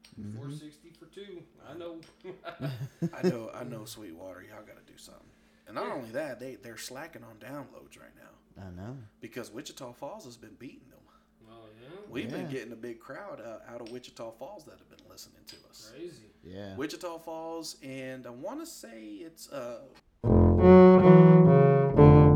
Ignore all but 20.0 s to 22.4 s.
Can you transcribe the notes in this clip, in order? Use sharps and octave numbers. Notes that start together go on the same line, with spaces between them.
F1
F#3
E3 F#3
C#3
F1 D3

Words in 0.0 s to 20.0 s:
Four sixty for two. I know. I know, I know, Sweetwater. Y'all got to do something. And not Yeah. only that, they they're slacking on downloads right now I know. because Wichita Falls has been beating them. oh yeah. We've been getting a big crowd uh, out of Wichita Falls that have been listening to us. Crazy. Yeah. Wichita Falls, and I want to say it's uh,